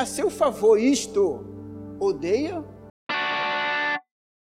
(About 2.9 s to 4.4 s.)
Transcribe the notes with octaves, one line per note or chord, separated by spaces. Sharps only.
D4 F#4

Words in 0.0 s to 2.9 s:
seu favor isto: odeia